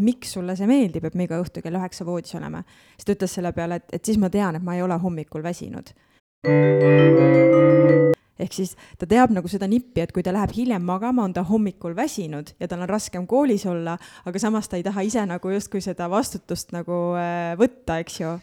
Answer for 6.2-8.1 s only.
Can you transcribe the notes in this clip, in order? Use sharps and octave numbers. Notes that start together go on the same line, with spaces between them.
D3 B4
G4
D3 B4
E4
C#3 C5
C5
D3 D#4
D#4
B4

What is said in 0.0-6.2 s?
miks sulle see meeldib, et me iga õhtu kell üheksa voodis oleme. siis ta ütles selle peale, et, et siis ma tean, et ma ei ole hommikul väsinud